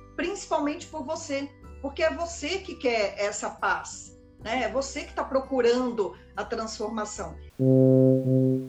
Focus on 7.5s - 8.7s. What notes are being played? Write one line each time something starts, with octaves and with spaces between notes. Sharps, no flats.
C3
C3